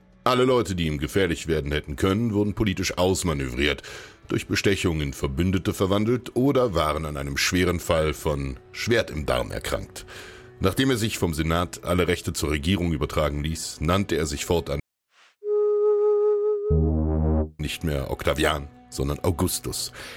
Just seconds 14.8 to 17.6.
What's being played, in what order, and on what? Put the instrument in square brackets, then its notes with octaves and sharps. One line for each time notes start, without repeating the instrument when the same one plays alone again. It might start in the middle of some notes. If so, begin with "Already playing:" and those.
[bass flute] G#4
[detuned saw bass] D#2